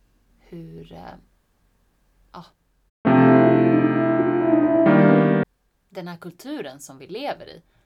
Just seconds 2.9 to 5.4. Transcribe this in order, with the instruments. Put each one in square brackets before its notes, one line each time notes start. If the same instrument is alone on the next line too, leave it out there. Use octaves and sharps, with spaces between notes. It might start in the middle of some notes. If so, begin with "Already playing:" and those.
[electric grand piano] C3 F3 A3 [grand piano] C4
[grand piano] E4
F4
E4
D#4
E4
F4
E4
D#4
E4
E4
[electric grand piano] D#3 G3 A#3 [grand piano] D4
[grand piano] B3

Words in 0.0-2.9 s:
hur eh, ja,